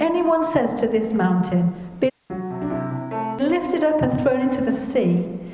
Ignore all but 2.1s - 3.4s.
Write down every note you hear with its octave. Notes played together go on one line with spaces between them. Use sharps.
F#3 F#4
C3
D4
C3 E4
C3
A3